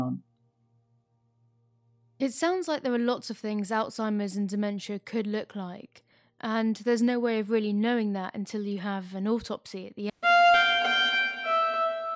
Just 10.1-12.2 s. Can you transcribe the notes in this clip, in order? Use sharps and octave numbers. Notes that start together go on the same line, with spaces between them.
F5
G5
G5
E5